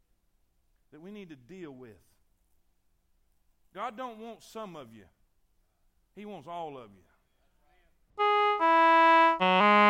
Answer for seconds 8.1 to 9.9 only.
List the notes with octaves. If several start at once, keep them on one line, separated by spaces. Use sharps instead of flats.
G#4
E4
F#3
G#3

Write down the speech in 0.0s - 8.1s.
that we need to deal with. God don't want some of you. He wants all of you.